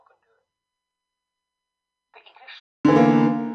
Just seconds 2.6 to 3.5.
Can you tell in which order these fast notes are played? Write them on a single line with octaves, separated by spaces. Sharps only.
D3 E3 B3 A#3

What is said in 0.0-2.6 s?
couldn't do it. The English